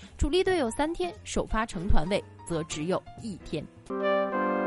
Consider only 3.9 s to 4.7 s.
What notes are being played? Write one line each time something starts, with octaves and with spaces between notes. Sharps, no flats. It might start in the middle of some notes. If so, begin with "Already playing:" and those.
Already playing: G3 C4 G4
D5
G3 B3 D4 F4 C5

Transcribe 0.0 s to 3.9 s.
主力队有三天，首发成团位则只有一天。